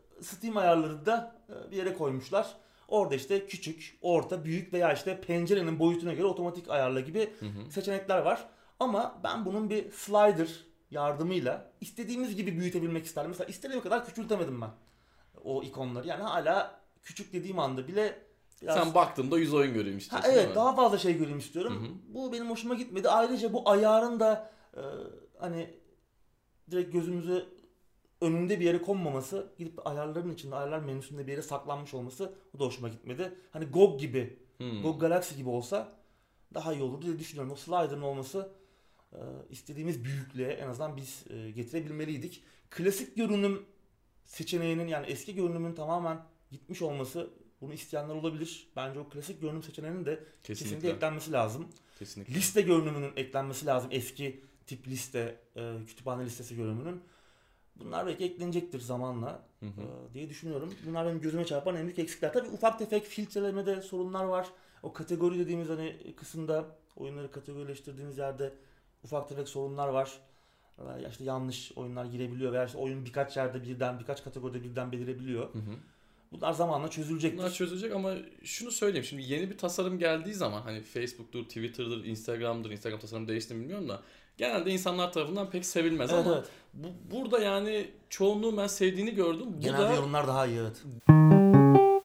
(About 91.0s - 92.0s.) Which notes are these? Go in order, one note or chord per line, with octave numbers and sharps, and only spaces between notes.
D#3
G3
C#3
G4